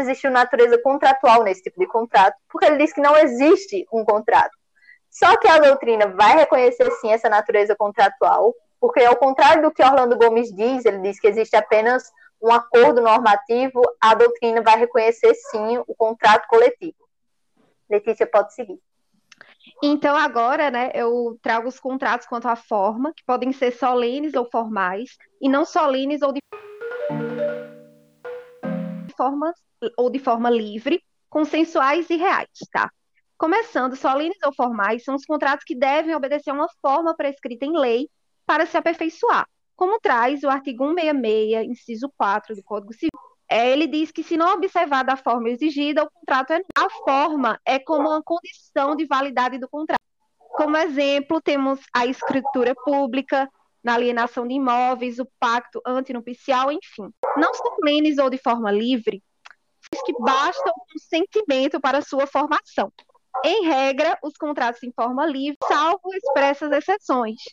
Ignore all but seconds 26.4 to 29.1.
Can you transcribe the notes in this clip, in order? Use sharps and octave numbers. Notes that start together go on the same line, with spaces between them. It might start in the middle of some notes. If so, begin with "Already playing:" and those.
G#4
A#4
B4
D5
D#3 A#3 D4
A#4
B4
D5
B4
B4
F3 G#3 B3